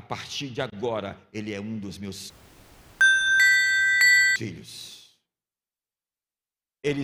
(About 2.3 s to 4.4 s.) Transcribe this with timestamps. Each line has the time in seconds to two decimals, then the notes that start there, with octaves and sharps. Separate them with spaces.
3.01 G6
3.40 B6
4.01 B6